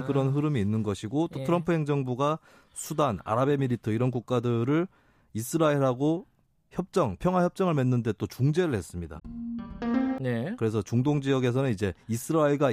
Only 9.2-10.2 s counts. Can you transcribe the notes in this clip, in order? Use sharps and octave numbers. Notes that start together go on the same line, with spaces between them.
A#3
G3
G#3
A#3
C4